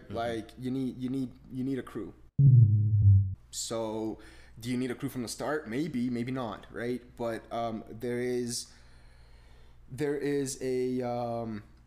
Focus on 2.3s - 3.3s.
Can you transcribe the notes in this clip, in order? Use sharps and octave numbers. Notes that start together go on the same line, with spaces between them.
C#3
B2
A#2
G#2
G2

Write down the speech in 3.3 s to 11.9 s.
So, do you need a crew from the start? Maybe, maybe not, right? But um, there is there is a um,